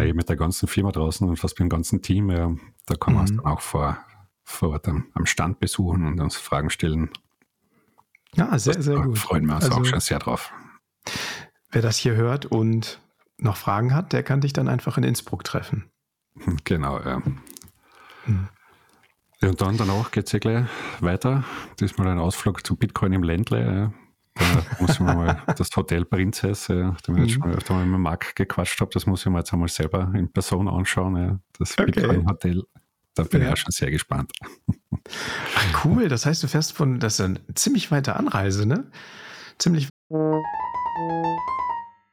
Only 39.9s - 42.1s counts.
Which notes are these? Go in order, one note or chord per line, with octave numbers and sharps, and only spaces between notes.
D#3
A#5
G#5
A5
B5
A#5
B5
A#5
E3 A5
G#5
A5
B5
C6
B5
A#5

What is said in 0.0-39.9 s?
wir eben mit der ganzen Firma draußen und fast mit dem ganzen Team, ja. Da kann man mhm. uns dann auch vor, vor Ort am, am Stand besuchen und uns Fragen stellen. Ja, sehr, sehr gut. Freuen wir uns also, auch schon sehr drauf. Wer das hier hört und noch Fragen hat, der kann dich dann einfach in Innsbruck treffen. Genau, ja. Hm. Ja und dann danach geht es ja gleich weiter. Diesmal ein Ausflug zu Bitcoin im Ländle. Da muss ich mal das Hotel Prinzess, ja, da ich mhm. schon öfter mal mit Marc gequatscht habe, das muss ich mir jetzt einmal selber in Person anschauen. Ja. Das okay. Bitcoin Hotel. Da bin ja. ich auch schon sehr gespannt. Ach, cool. Das heißt, du fährst von, das ist eine ziemlich weite Anreise, ne? Ziemlich